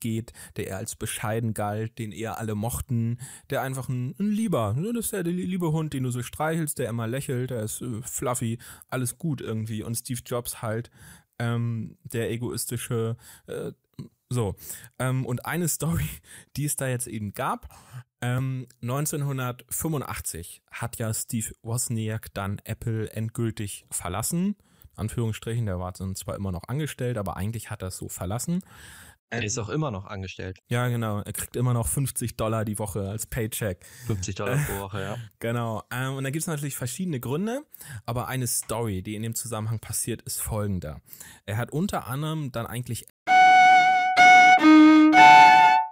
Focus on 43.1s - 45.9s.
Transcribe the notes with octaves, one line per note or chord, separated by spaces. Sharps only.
F#5
F#5
D#4
F#5 A5